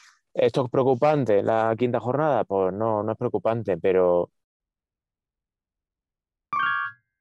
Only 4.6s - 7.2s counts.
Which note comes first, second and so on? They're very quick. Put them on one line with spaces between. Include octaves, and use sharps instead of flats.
D6 C#6 G6 F6 G#6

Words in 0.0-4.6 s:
¿Esto es preocupante? ¿La quinta jornada? Pues no, no es preocupante, pero